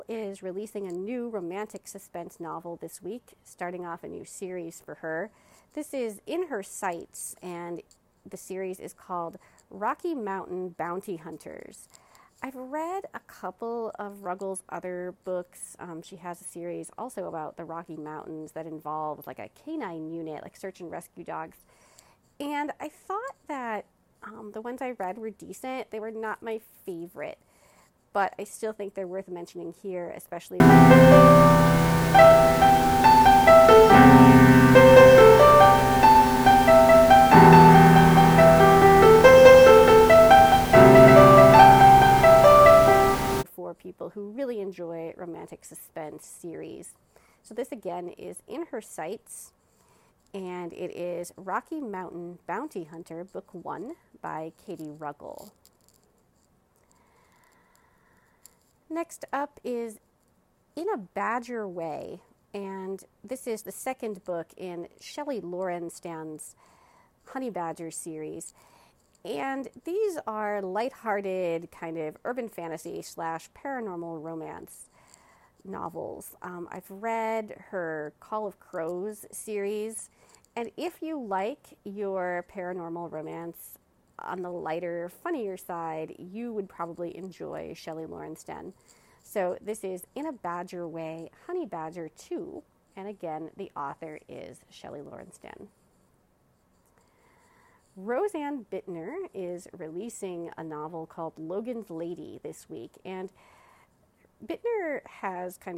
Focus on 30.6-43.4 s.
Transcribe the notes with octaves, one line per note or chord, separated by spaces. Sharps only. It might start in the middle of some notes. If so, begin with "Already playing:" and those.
Already playing: E2 C3 E3
G4
C5
D5
G5
E5
G5
A5
G5
E5
A4
E2 C3 G3 G4
C5
C5
A4
D5
G5
A5
G5
E5
E5
G5
E1 E2 E3 G3 A5
A5
G5
G5
G5
E5
G4
G4
A4
C5
C5
A4
A4
E5
G5
G5
D2 C3 G3 E5
E5
E5
D5
E5
A5
G5
G5
G5
E5
D5
E5
G4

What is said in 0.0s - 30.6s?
is releasing a new romantic suspense novel this week, starting off a new series for her. This is in her sights, and the series is called Rocky Mountain Bounty Hunters. I've read a couple of Ruggle's other books. Um, she has a series also about the Rocky Mountains that involved like a canine unit, like search and rescue dogs. And I thought that um, the ones I read were decent. They were not my favorite but I still think they're worth mentioning here, especially